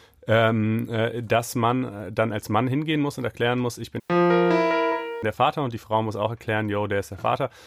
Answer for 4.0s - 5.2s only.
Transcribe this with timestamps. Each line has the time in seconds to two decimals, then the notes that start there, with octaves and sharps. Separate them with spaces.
4.10 F3
4.30 A#4
4.51 E4
4.71 A#4
4.92 A#4